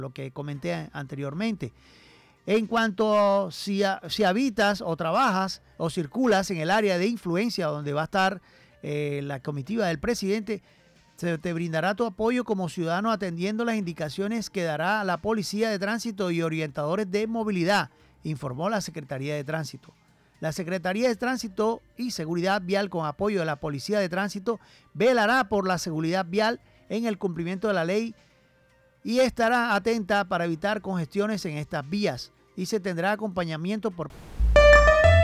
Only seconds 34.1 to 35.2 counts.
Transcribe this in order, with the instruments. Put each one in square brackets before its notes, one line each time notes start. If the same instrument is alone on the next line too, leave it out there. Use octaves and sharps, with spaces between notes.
[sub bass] A1
[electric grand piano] D5
D6 A6
D#5
[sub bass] F2 [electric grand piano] E5